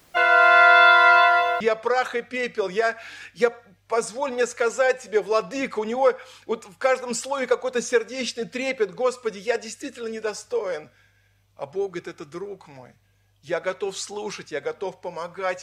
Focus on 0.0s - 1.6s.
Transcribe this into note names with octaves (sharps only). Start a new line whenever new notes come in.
F4 B4 E5 F5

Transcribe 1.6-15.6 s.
я прах и пепел, я, я позволь мне сказать тебе, владыка, у него вот в каждом слое какой-то сердечный трепет, Господи, я действительно недостоин. А Бог говорит, это друг мой. Я готов слушать, я готов помогать,